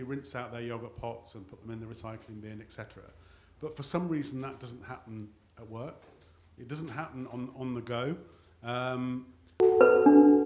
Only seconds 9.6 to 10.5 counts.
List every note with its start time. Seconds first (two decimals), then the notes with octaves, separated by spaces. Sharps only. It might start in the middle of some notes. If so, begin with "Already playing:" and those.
Already playing: F#4 A4
9.81 B4
10.06 D4